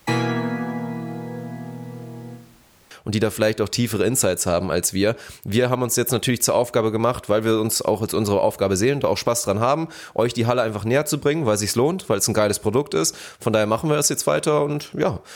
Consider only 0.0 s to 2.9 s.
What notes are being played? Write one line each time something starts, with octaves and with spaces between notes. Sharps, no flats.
B2 E3 A#3 G#5 B6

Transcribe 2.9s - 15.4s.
und die da vielleicht auch tiefere Insights haben als wir. Wir haben uns jetzt natürlich zur Aufgabe gemacht, weil wir uns auch als unsere Aufgabe sehen und auch Spaß dran haben, euch die Halle einfach näher zu bringen, weil es sich lohnt, weil es ein geiles Produkt ist. Von daher machen wir das jetzt weiter und ja.